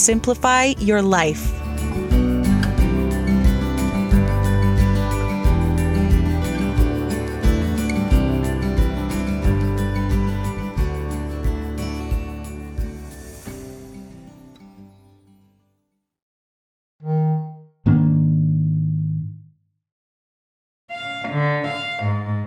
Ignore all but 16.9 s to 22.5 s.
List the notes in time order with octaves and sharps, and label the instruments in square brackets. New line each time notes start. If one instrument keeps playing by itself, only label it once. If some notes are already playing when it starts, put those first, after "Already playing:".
[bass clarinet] D#3
[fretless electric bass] G#2 D#3 A#3 D4
[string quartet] F5
D3
F5
G#2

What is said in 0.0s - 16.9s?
simplify your life.